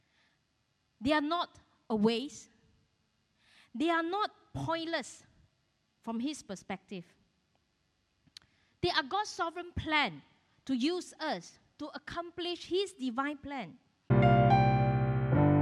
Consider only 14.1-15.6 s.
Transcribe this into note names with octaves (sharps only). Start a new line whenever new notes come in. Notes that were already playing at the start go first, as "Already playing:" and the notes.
Already playing: C2 A#2 G3
F5
G5
G1 G2 D3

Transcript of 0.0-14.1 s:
They are not a waste. They are not pointless from His perspective. They are God's sovereign plan to use us to accomplish His divine plan.